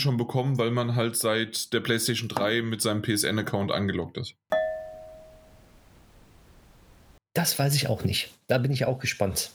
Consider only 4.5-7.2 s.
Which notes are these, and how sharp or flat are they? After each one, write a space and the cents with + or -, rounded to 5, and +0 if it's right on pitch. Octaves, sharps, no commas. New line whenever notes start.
D#5 +25 F#5 -30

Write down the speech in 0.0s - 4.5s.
schon bekommen, weil man halt seit der PlayStation 3 mit seinem PSN-Account angeloggt ist?